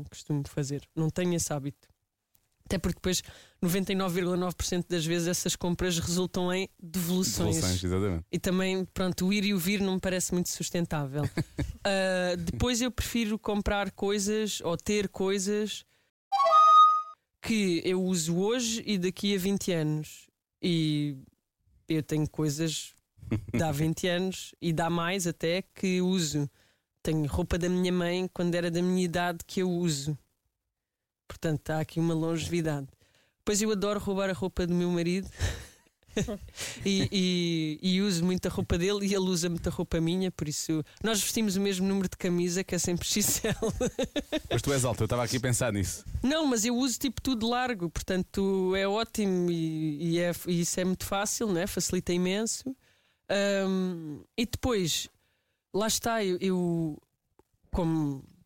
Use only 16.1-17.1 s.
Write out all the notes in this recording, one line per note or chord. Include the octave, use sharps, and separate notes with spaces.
G5
C#6
E5
D#6